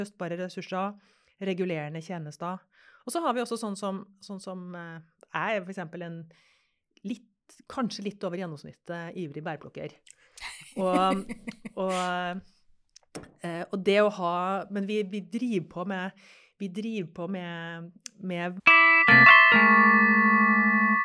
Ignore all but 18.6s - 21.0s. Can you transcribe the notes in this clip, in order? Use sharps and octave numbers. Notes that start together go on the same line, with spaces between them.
E4 D6 B6
C3 A3 A#3 A6 B6
E5 F5 C6 C#6 A6
G#3 A3 A#4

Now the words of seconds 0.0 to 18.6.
høstbare ressurser, regulerende tjenester. Og så har vi også sånn som, sånn som eh, jeg er f.eks. en litt, kanskje litt over gjennomsnittet ivrig bærplukker. Og, og Eh, og det å ha Men vi, vi driver på med vi driver på med, med,